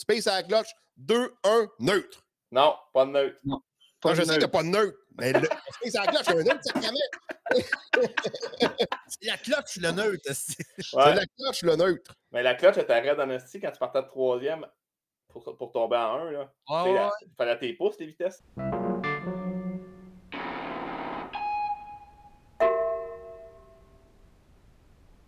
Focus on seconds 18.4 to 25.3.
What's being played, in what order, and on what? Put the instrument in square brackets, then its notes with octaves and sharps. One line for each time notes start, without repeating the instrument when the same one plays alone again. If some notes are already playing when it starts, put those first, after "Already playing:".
[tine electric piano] C2 E5
F#3 G3 A#3 F4 G#4
D3 D6 A6 C7
F3 F#3
[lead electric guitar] F2 C#3
G#5
[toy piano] F#4 G4 A#4 E5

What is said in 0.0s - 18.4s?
Tu payes à la cloche. 2, 1, neutre. Non, pas de neutre. Pas Non, je sais que pas de neutre. Mais le, tu la cloche, c'est un neutre, sacrément. C'est la cloche, le neutre. C'est Ouais. la cloche, le neutre. Mais la cloche était raide en esti quand tu partais de troisième pour, pour tomber en 1. Là. Tu ouais, la-. Il fallait tes pouces, les vitesses.